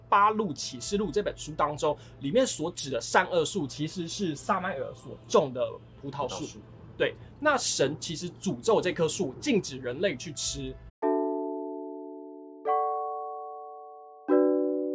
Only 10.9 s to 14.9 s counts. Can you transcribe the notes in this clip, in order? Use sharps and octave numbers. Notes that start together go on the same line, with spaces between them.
D4 F#4 A4 E5 A5
A4 D5 F#5 C#6
D4 F#4 B4 D5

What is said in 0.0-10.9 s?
八路启示录这本书当中，里面所指的善恶树，其实是萨麦尔所种的葡萄树。对，那神其实诅咒这棵树，禁止人类去吃。